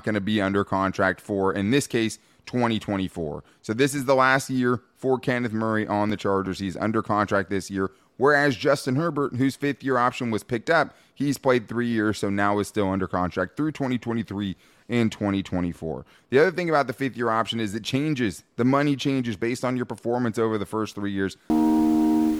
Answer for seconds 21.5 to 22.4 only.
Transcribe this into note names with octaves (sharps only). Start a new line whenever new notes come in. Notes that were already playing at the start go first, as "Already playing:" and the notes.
Already playing: A#3 D#4 G4